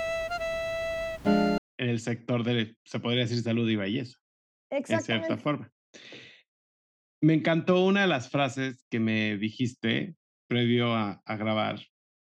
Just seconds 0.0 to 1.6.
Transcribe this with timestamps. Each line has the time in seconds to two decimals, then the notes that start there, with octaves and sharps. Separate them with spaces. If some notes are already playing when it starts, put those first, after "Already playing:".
Already playing: E5
0.29 F5
0.39 E5
1.25 F3 G#3 D4 F5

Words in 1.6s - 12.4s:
en el sector de, se podría decir, salud y belleza. Exactamente. En cierta forma. Me encantó una de las frases que me dijiste previo a, a grabar.